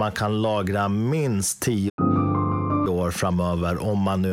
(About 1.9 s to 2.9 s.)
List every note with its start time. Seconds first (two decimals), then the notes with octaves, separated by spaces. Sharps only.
1.98 G2 D3 F3 A3 C4 D#6
2.16 D6
2.35 C6
2.51 D6
2.70 D4 D6